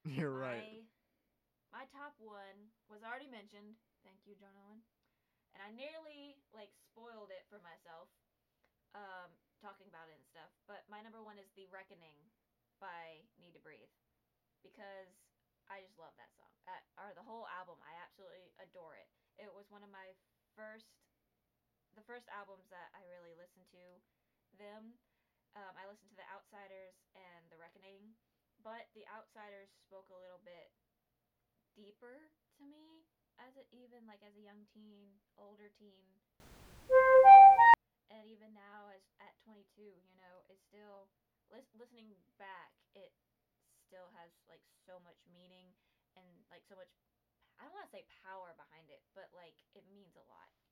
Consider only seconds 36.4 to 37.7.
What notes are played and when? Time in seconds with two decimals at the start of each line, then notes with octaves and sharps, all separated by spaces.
36.90 C5
37.24 G5
37.57 A#5